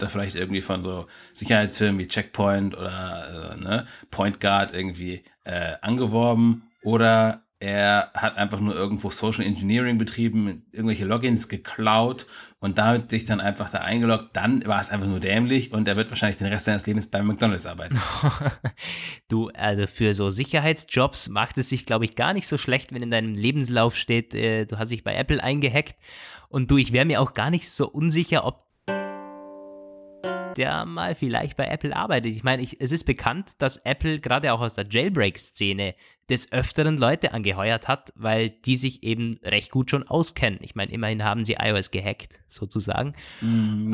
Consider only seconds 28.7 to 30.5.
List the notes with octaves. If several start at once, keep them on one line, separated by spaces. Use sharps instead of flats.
G3 D4 C5
F#3 F4 F5